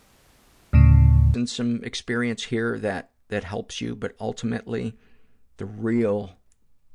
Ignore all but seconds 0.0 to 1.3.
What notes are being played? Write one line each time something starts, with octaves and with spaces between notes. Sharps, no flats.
D2 A2 C#3